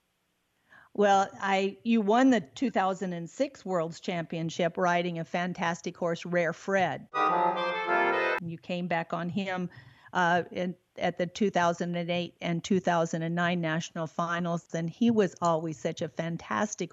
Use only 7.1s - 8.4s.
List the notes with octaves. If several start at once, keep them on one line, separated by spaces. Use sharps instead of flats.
D3 D#3 G#3 G4 B4 D#6
F3 F#3
C5 C6 D6
A4
C3 G3 A#3 F4 A4
A4 B4 C5 D#5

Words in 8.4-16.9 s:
You came back on him uh, in, at the 2008 and 2009 national finals, and he was always such a fantastic